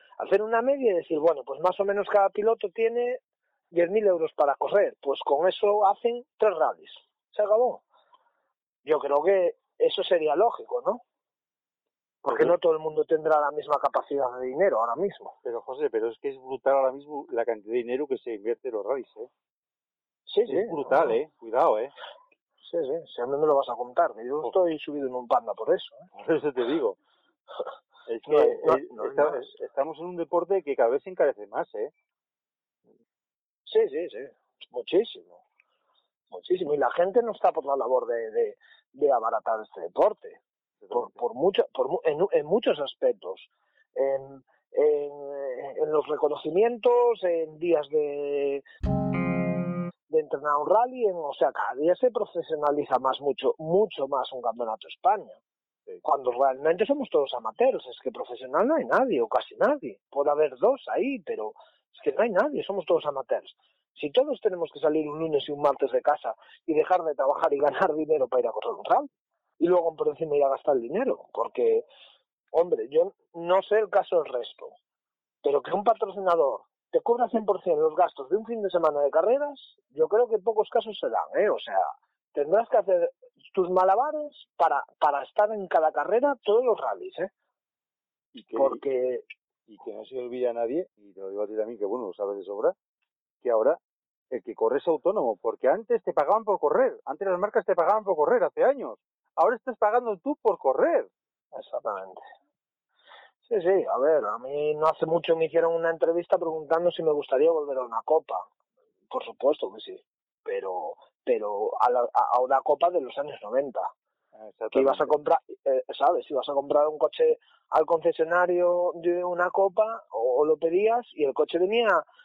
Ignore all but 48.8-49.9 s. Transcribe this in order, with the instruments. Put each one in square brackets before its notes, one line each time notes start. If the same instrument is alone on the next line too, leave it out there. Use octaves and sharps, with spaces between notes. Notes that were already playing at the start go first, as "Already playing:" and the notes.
[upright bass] C#3 F#3 [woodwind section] G#3 C4
[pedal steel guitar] F3